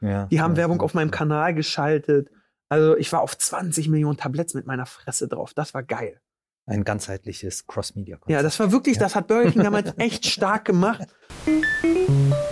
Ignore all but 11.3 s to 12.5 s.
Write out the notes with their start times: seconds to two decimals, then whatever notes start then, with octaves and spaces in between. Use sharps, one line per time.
11.47 D#4
11.63 A6
11.84 E4
11.96 F#4
12.08 C#3
12.32 D5